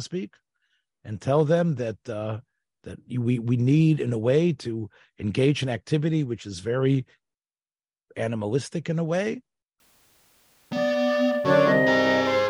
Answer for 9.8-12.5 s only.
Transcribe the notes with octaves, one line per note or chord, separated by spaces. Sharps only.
B3 D5
F#2 D3 D4 C#5 C#6
C2 D#5
G#4 A#5
C5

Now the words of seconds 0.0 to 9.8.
speak, and tell them that uh, that we we need in a way to engage in activity which is very animalistic in a way.